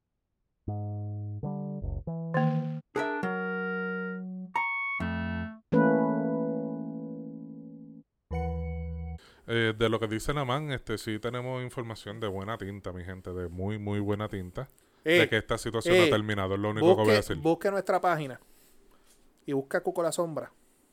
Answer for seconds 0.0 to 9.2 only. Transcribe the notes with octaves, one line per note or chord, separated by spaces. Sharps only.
G#2
D3 F3 G3
F#1 C#2
E3
D#3 A#3
D4 G#4 A#4 E5
F#3 A#4
A#5 C#6
F2 A3
E3 A3 A#3 C#4 B4
D#2 E3 B4 F#5 C#7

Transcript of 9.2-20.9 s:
Eh, de lo que dice Namán, este, sí tenemos información de buena tinta, mi gente, de muy, muy buena tinta. Eh, de que esta situación eh, ha terminado, es lo único que voy a decir. busque nuestra página y busca a Cuco la Sombra.